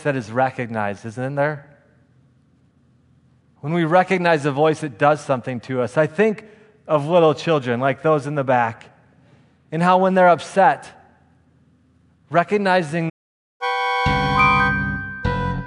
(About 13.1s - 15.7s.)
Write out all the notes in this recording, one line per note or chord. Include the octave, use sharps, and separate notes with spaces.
B4 G5 C#6
G1 C2 C#3
C6 D#6 D7
G6
F1 F#2 B4